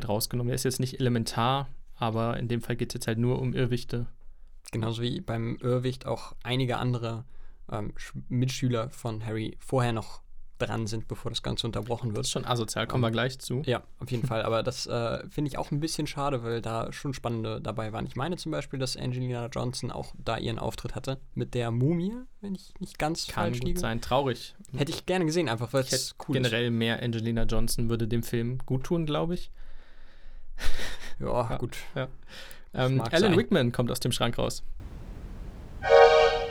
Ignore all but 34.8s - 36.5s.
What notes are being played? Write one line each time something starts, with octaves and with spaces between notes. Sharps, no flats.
A#4 C#5 D#5 F#5 G5